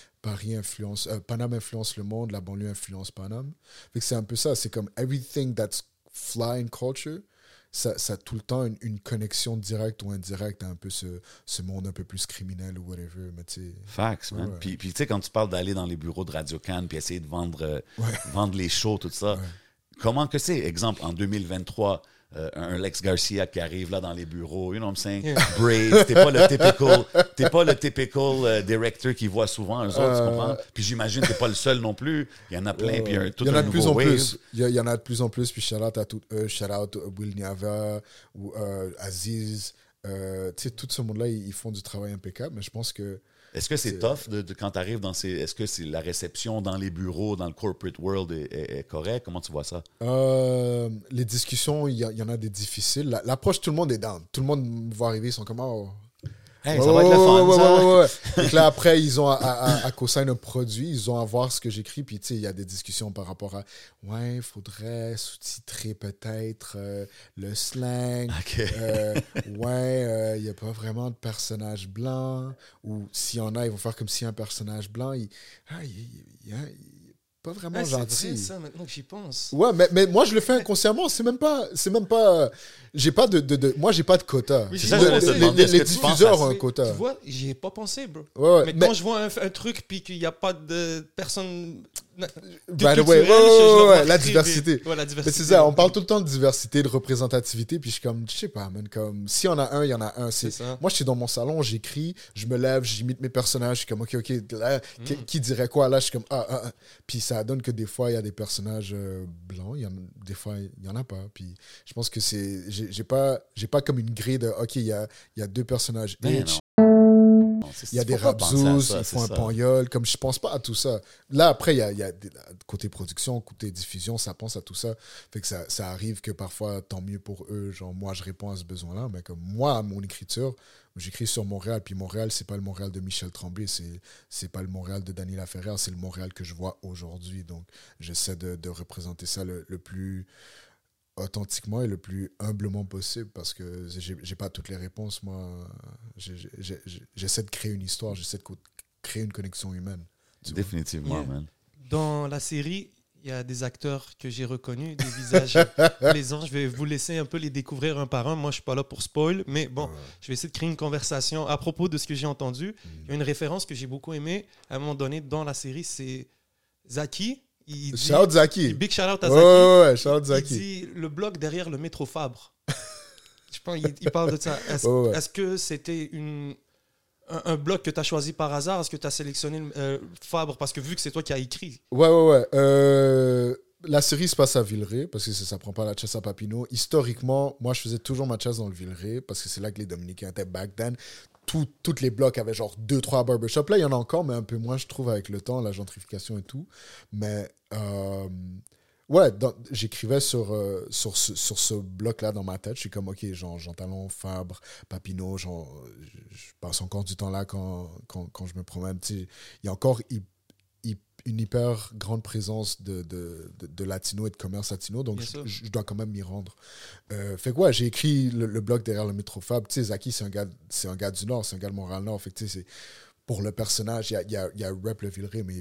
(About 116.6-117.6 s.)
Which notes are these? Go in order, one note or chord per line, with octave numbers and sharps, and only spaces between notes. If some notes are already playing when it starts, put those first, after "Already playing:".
A3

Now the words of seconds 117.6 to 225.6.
il y a des ça, ils font un ça. panyol, comme je pense pas à tout ça. Là, après, il y a, il y a des- côté production, côté diffusion, ça pense à tout ça. Fait que ça, ça arrive que parfois, tant mieux pour eux, genre, moi, je réponds à ce besoin-là, mais comme moi, à mon écriture, j'écris sur Montréal, puis Montréal, c'est pas le Montréal de Michel Tremblay, c'est, c'est pas le Montréal de Daniela Ferrer, c'est le Montréal que je vois aujourd'hui. Donc, j'essaie de, de représenter ça le, le plus authentiquement et le plus humblement possible parce que j'ai, j'ai pas toutes les réponses, moi. J'ai- j'ai- j'ai- j'essaie de créer une histoire, j'essaie de co- créer une connexion humaine. Définitivement, Yeah. man. Dans la série, il y a des acteurs que j'ai reconnus, des visages plaisants. Je vais vous laisser un peu les découvrir un par un. Moi, je suis pas là pour spoil, mais bon, je vais essayer de créer une conversation à propos de ce que j'ai entendu. Il y a une référence que j'ai beaucoup aimée à un moment donné dans la série, c'est Zaki. Il dit, Shout out Zaki. Big shout out à Zaki. ouais, ouais, shout out Il Zaki. dit le bloc derrière le métro Fabre. Je pense il, il parle de ça. Est-ce ouais. est-ce que c'était une un, bloc que tu as choisi par hasard? Est-ce que tu as sélectionné euh, Fabre parce que vu que c'est toi qui as écrit? Ouais, ouais, ouais. Euh, la série se passe à Villeray parce que ça, ça prend pas la chasse à Papineau. Historiquement, moi, je faisais toujours ma chasse dans le Villeray parce que c'est là que les Dominicains étaient back then. Tout, toutes les blocs avaient genre deux, trois barbershops. Là, il y en a encore, mais un peu moins, je trouve, avec le temps, la gentrification et tout. Mais euh, ouais, j'écrivais sur, euh, sur ce, sur ce bloc-là dans ma tête. Je suis comme, OK, Jean, Jean Talon, Fabre, Papineau, Jean, je, passe encore du temps là quand, quand, quand je me promène. Il y a encore une hyper grande présence de, de, de, de latino et de commerce latino, donc je, dois quand même m'y rendre. Euh, fait que ouais, j'ai écrit le, le blog derrière le métro Fab. Tu sais, Zaki, c'est un, gars- un gars du Nord, c'est un gars de Montréal-Nord. Fait que tu sais, c'est pour le personnage, il y a, y, a, y a Rep le Villeray, mais il